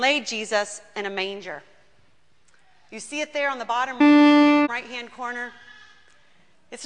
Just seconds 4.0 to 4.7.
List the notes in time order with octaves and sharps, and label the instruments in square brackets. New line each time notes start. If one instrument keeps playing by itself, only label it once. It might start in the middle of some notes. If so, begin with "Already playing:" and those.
Already playing: [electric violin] D4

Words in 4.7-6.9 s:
right hand corner? It's